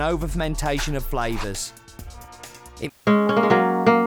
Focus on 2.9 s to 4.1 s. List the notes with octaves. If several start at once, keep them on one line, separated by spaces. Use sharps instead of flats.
G#3 C#4
C#4
A#3
G#3
F#3 A#3
A#3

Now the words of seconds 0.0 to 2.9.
over fermentation of flavours. It